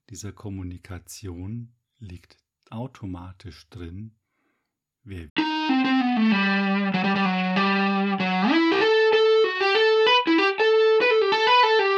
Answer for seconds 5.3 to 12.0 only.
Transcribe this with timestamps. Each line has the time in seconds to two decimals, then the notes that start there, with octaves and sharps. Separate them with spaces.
5.38 D#4
5.69 C4
5.84 C4
6.01 B3
6.17 A3
6.32 G3
6.94 F#3
7.04 G3
7.16 G3
7.25 F#3
7.56 G3
8.20 F#3
8.51 E4
8.72 G4
8.81 A4
9.13 A4
9.44 F#4
9.61 G4
9.75 A4
10.07 B4
10.27 E4
10.38 G4
10.60 A4
11.01 B4
11.11 A4
11.22 G4
11.32 A4
11.47 B4
11.63 A4
11.79 G4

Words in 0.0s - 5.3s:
dieser Kommunikation liegt automatisch drin, wer